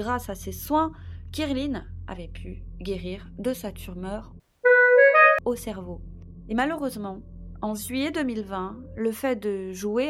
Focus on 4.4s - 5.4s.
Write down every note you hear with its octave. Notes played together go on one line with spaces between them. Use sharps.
B4
C#5
D#5